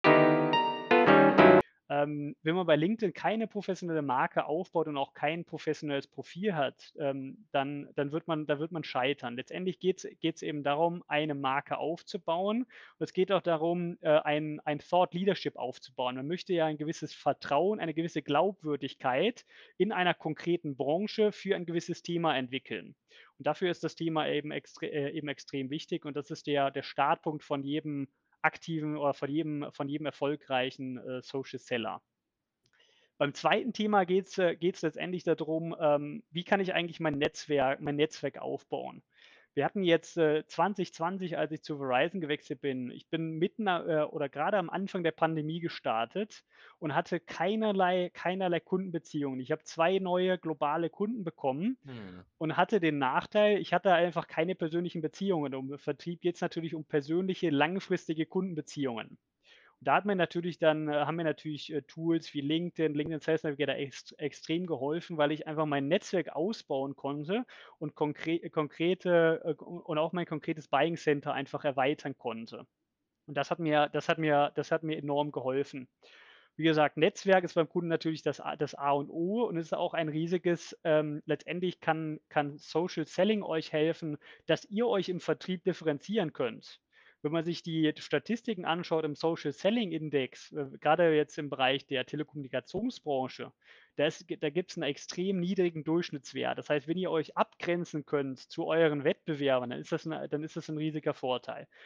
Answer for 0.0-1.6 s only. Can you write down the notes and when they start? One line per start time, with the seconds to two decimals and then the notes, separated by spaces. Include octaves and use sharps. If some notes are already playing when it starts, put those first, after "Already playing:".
0.04 D3 D#3 B3 D#4 E4 G4
0.53 A#5
0.91 B3 F4 A4
1.07 D#3 G3 C#4
1.38 G2 D#3 F#3 C#4 E4 F4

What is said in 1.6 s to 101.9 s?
Ähm, wenn man bei LinkedIn keine professionelle Marke aufbaut und auch kein professionelles Profil hat, ähm, dann, dann, wird man, da wird man scheitern. Letztendlich geht es eben darum, eine Marke aufzubauen. Und es geht auch darum, äh, ein, ein Thought Leadership aufzubauen. Man möchte ja ein gewisses Vertrauen, eine gewisse Glaubwürdigkeit in einer konkreten Branche für ein gewisses Thema entwickeln. Und dafür ist das Thema eben, extre äh, eben extrem wichtig. Und das ist der, der Startpunkt von jedem aktiven oder von jedem, von jedem erfolgreichen äh, Social Seller. Beim zweiten Thema geht es äh, letztendlich darum, ähm, wie kann ich eigentlich mein Netzwerk, mein Netzwerk aufbauen. Wir hatten jetzt äh, 2020, als ich zu Verizon gewechselt bin, ich bin mitten äh, oder gerade am Anfang der Pandemie gestartet und hatte keinerlei, keinerlei Kundenbeziehungen. Ich habe zwei neue globale Kunden bekommen hm. und hatte den Nachteil, ich hatte einfach keine persönlichen Beziehungen. Um Vertrieb geht es natürlich um persönliche, langfristige Kundenbeziehungen da hat man natürlich dann, äh, haben mir natürlich äh, Tools wie LinkedIn, LinkedIn Sales Navigator ex extrem geholfen, weil ich einfach mein Netzwerk ausbauen konnte und konkre konkrete äh, und auch mein konkretes Buying Center einfach erweitern konnte. Und das hat mir, das hat mir, das hat mir enorm geholfen. Wie gesagt, Netzwerk ist beim Kunden natürlich das, das A und O und es ist auch ein riesiges, ähm, letztendlich kann, kann Social Selling euch helfen, dass ihr euch im Vertrieb differenzieren könnt. Wenn man sich die Statistiken anschaut im Social Selling Index, äh, gerade jetzt im Bereich der Telekommunikationsbranche, da, da gibt es einen extrem niedrigen Durchschnittswert. Das heißt, wenn ihr euch abgrenzen könnt zu euren Wettbewerbern, dann ist das, ein, dann ist das ein riesiger Vorteil.